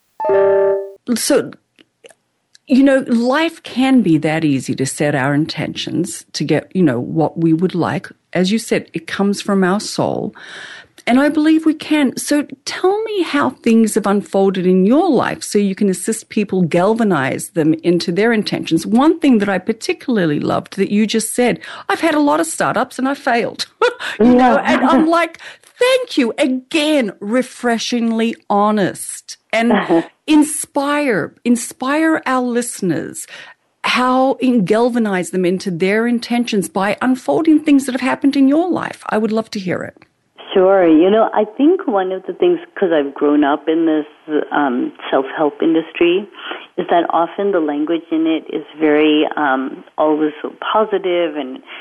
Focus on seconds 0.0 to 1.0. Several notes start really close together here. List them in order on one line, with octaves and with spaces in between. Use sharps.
A5 D#5 G4 D5